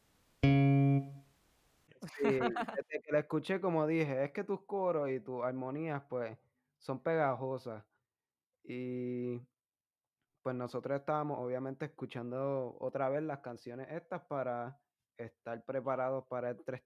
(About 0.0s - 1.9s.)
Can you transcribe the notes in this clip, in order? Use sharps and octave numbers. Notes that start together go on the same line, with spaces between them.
C#3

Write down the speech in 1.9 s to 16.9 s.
Sí, desde que la escuché, como dije, es que tus coros y tus armonías, pues, son pegajosas. Y pues nosotros estábamos obviamente escuchando otra vez las canciones estas para estar preparados para